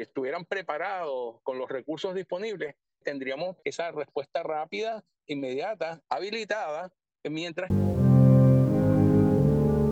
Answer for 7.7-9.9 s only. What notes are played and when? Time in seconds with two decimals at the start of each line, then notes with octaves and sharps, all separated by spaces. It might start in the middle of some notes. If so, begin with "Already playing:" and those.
Already playing: G1 G2 F3
7.96 F2 C3 G3 C4
8.67 G#1 G2 D#3 G#3 C4
9.38 D2 D3 G#3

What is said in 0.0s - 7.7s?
estuvieran preparados con los recursos disponibles, tendríamos esa respuesta rápida, inmediata, habilitada, mientras